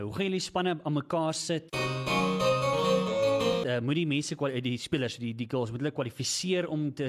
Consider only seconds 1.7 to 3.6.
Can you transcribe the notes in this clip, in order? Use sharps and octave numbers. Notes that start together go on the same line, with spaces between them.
C3 D#4 F#4
D#3 F#3 C#4 F4
C3 C4 D#4
C#4
D#3
F#3
C4
A2
C#4
F3 A#3 C4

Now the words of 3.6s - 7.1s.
Uh, moet die mense kwali- die spelers, die die girls moet hulle kwalifiseer om te